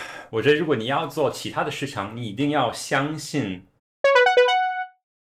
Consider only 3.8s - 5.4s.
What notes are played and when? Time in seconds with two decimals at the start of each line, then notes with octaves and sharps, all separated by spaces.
4.04 C#5
4.15 B4
4.26 F#5
4.37 B4
4.48 F#5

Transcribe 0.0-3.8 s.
我觉得如果你要做其他的市场，你一定要相信